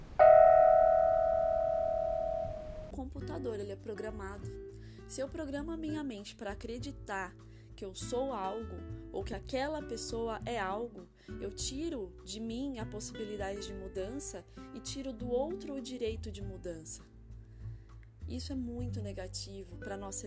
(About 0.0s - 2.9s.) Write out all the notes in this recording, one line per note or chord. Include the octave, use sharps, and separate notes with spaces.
D#5 E5 F#5